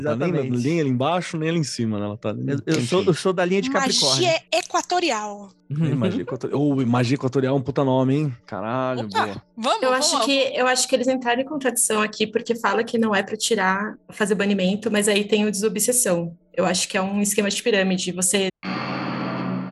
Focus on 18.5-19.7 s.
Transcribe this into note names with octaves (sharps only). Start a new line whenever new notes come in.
F#2 C3